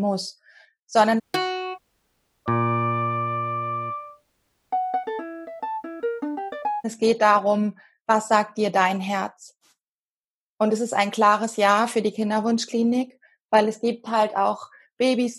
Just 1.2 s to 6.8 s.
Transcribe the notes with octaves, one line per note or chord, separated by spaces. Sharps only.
F#4
A#2 D5
F#5
F#5
A4
E4
E5
A5
E4
A#4
D4
G4
D5
G#5